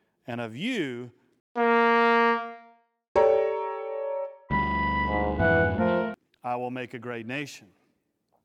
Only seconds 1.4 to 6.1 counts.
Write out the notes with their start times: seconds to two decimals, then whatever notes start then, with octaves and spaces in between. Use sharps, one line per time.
1.57 A#3
3.15 G4 A4 C#5 D5 A#5
4.51 D2 G3 B5
5.06 G#2
5.39 F2 G#2 E3 F#5
5.78 F3 A3 A#4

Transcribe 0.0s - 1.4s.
and of you